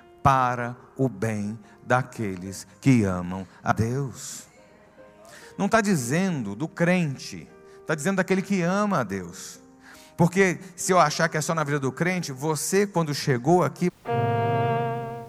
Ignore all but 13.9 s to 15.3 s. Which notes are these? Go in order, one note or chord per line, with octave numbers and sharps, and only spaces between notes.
A2 C3 D#3 A#3